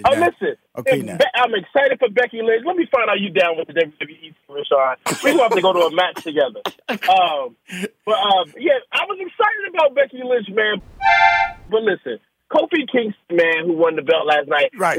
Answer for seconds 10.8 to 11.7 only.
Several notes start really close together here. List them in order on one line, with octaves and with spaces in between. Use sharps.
G5 A5 F5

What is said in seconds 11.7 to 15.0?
But listen, Kofi Kingston, man, who won the belt last night, right.